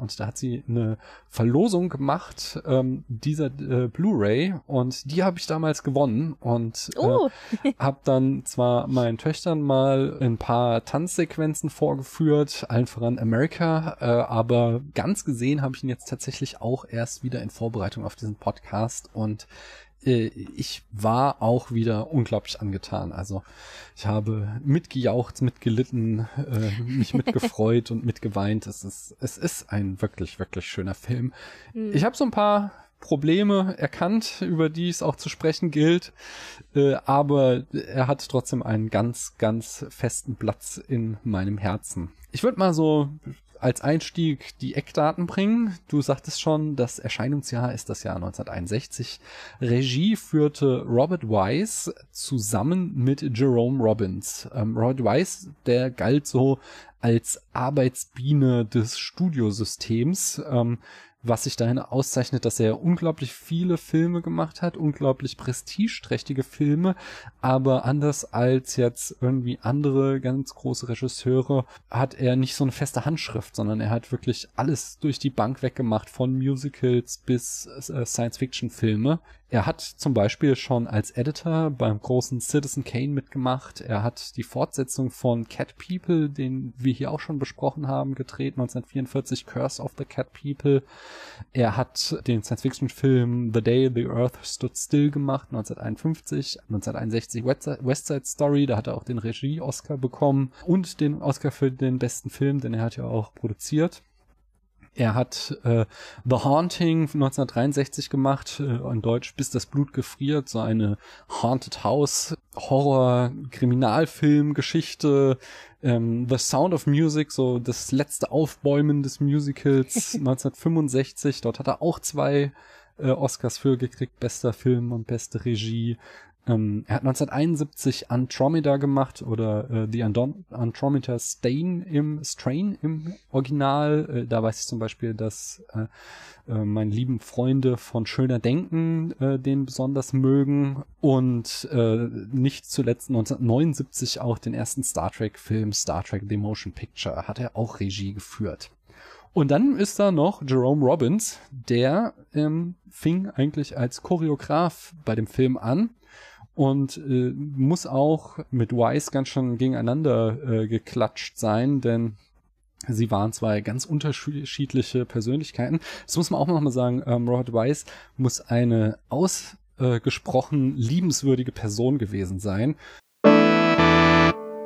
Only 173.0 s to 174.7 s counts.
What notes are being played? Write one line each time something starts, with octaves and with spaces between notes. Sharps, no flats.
E3 A3 B3 D4 E4
E2 E3 B3 D4 A4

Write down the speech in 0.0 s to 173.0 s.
Und da hat sie eine Verlosung gemacht ähm, dieser äh, Blu-ray und die habe ich damals gewonnen und äh, oh. habe dann zwar meinen Töchtern mal ein paar Tanzsequenzen vorgeführt, allen voran America, äh, aber ganz gesehen habe ich ihn jetzt tatsächlich auch erst wieder in Vorbereitung auf diesen Podcast und äh, ich war auch wieder unglaublich angetan. Also ich habe mitgejaucht, mitgelitten, äh, mich mitgefreut und mitgeweint. Es ist, es ist ein wirklich, wirklich schöner Film. Mhm. Ich habe so ein paar Probleme erkannt, über die es auch zu sprechen gilt, äh, aber er hat trotzdem einen ganz, ganz festen Platz in meinem Herzen. Ich würde mal so als Einstieg die Eckdaten bringen. Du sagtest schon, das Erscheinungsjahr ist das Jahr 1961. Regie führte Robert Wise zusammen mit Jerome Robbins. Ähm, Robert Wise, der galt so als Arbeitsbiene des Studiosystems. Ähm, was sich dahin auszeichnet, dass er unglaublich viele Filme gemacht hat, unglaublich prestigeträchtige Filme, aber anders als jetzt irgendwie andere ganz große Regisseure hat er nicht so eine feste Handschrift, sondern er hat wirklich alles durch die Bank weggemacht, von Musicals bis äh, Science-Fiction-Filme. Er hat zum Beispiel schon als Editor beim großen Citizen Kane mitgemacht. Er hat die Fortsetzung von Cat People, den wir hier auch schon besprochen haben, gedreht, 1944, Curse of the Cat People. Er hat den Science-Fiction-Film The Day the Earth Stood Still gemacht, 1951, 1961 West Side Story, da hat er auch den Regie-Oscar bekommen und den Oscar für den besten Film, denn er hat ja auch produziert. Er hat äh, The Haunting 1963 gemacht, äh, in Deutsch Bis das Blut gefriert, so eine Haunted House Horror Kriminalfilm Geschichte, ähm, The Sound of Music, so das letzte Aufbäumen des Musicals 1965. Dort hat er auch zwei äh, Oscars für gekriegt, bester Film und beste Regie. Ähm, er hat 1971 Andromeda gemacht oder äh, The Andom Andromeda Stain im Strain im Original. Äh, da weiß ich zum Beispiel, dass äh, äh, meine lieben Freunde von Schöner Denken äh, den besonders mögen und äh, nicht zuletzt 1979 auch den ersten Star Trek Film Star Trek The Motion Picture hat er auch Regie geführt. Und dann ist da noch Jerome Robbins, der ähm, fing eigentlich als Choreograf bei dem Film an und äh, muss auch mit Wise ganz schön gegeneinander äh, geklatscht sein, denn Sie waren zwei ganz unterschiedliche Persönlichkeiten. Das muss man auch noch mal sagen. Ähm, Robert Wise muss eine ausgesprochen liebenswürdige Person gewesen sein.